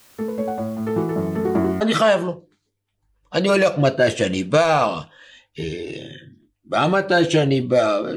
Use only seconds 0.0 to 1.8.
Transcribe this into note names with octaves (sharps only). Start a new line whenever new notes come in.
A3 A4
B4
A3 C#5
F#5
A2 C#5
A2
A4
E3 F#4
A4
F#2
A3 A4
F#4
F#2 E4
F#4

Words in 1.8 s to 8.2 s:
אני חייב לו? אני הולך מתי שאני בא, אה, בא מתי שאני בא,